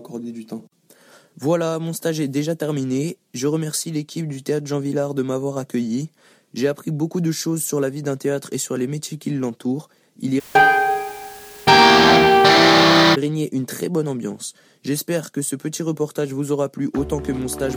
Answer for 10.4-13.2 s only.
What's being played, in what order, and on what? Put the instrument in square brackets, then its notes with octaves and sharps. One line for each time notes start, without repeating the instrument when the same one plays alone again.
[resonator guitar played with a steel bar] G#4 G5
[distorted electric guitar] E2 G5 [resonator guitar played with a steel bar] A#3 [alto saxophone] G4
[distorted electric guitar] E3 G3